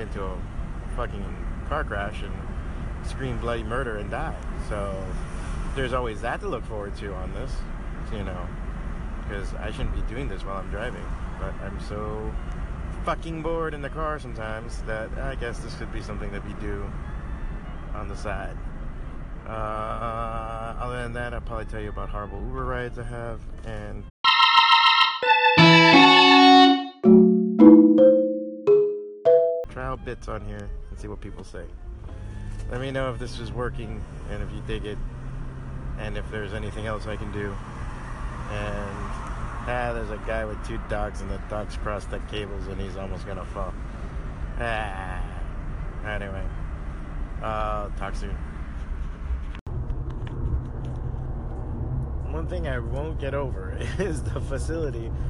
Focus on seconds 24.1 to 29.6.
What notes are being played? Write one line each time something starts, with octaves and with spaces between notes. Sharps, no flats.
A#5 C6 E6
B4 A5
E3 E4
C#4 F#4
F#3 A3 F#4
A3 B3 D#4 E4 B4
C5
G#4
B4 E5